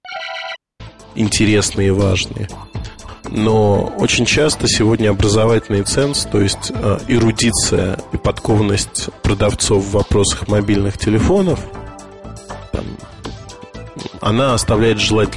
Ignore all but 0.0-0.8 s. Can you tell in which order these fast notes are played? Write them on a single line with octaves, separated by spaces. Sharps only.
F#5 F6 G5 E5 B5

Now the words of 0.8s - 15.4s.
интересные и важные. Но очень часто сегодня образовательный ценз, то есть э, эрудиция и подкованность продавцов в вопросах мобильных телефонов, там, она оставляет желать